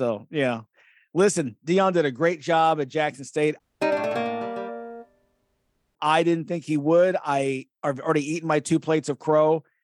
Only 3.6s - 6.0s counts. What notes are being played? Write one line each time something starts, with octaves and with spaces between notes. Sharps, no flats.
G3 D#4
A2 D4
A3
A2 A#3
A2
G3
G3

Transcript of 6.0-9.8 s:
I didn't think he would. I have already eaten my two plates of crow.